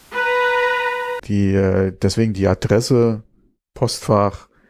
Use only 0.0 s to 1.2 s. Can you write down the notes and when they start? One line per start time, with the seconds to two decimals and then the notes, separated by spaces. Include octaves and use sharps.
0.13 B4 A#5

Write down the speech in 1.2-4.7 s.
die, äh, deswegen die Adresse, Postfach,